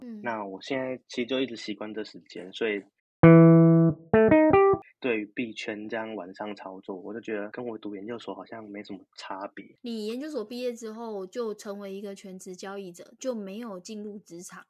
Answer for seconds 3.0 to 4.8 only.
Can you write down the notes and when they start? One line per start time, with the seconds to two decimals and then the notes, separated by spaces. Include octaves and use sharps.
3.23 E3
4.14 A3
4.31 D#4
4.53 G4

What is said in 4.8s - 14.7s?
对于币圈这样晚上操作，我就觉得跟我读研究所好像没什么差别。你研究所毕业之后就成为一个全职交易者，就没有进入职场？